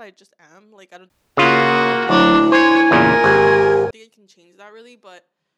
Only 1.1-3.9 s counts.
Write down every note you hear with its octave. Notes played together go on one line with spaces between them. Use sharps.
C#3 A#3 F4 F#4
D2 F#3 D4 E4
C5 C#5 G#5
E2 A#2 C#3 A#4
G#1 G4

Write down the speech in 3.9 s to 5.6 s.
think I can change that really but